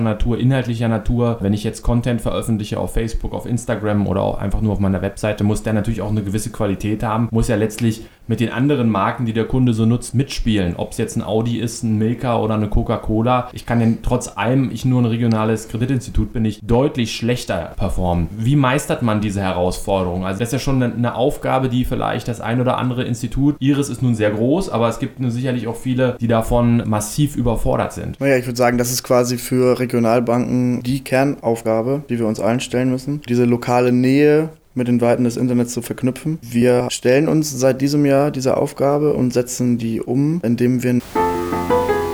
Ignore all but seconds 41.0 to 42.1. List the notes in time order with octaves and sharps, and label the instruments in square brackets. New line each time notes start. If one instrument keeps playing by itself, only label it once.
[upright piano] F2 A4
F3
F2
F2 B4
G#4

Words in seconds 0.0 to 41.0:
Natur, inhaltlicher Natur. Wenn ich jetzt Content veröffentliche auf Facebook, Facebook, auf Instagram oder auch einfach nur auf meiner Webseite, muss der natürlich auch eine gewisse Qualität haben, muss ja letztlich mit den anderen Marken, die der Kunde so nutzt, mitspielen. Ob es jetzt ein Audi ist, ein Milka oder eine Coca-Cola. Ich kann denn trotz allem, ich nur ein regionales Kreditinstitut bin, ich deutlich schlechter performen. Wie meistert man diese Herausforderung? Also das ist ja schon eine Aufgabe, die vielleicht das ein oder andere Institut, Iris ist nun sehr groß, aber es gibt sicherlich auch viele, die davon massiv überfordert sind. Naja, ich würde sagen, das ist quasi für Regionalbanken die Kernaufgabe, die wir uns allen stellen müssen. Diese lokale Nähe mit den Weiten des Internets zu verknüpfen. Wir stellen uns seit diesem Jahr diese Aufgabe und setzen die um, indem wir ein